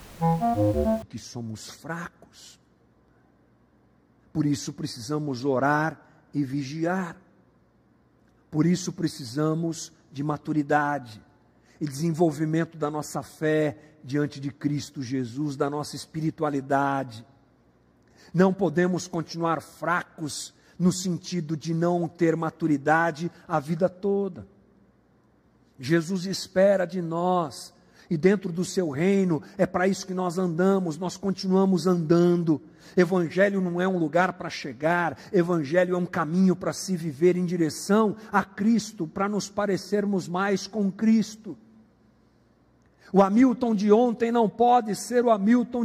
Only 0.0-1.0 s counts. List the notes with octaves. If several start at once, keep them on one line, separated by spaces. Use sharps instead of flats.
E3
A#3
G#2
D2
A3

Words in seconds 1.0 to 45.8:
que somos fracos. Por isso precisamos orar e vigiar. Por isso precisamos de maturidade e desenvolvimento da nossa fé diante de Cristo Jesus, da nossa espiritualidade. Não podemos continuar fracos no sentido de não ter maturidade a vida toda. Jesus espera de nós, e dentro do seu reino é para isso que nós andamos, nós continuamos andando Evangelho não é um lugar para chegar, Evangelho é um caminho para se viver em direção a Cristo, para nos parecermos mais com Cristo. O Hamilton de ontem não pode ser o Hamilton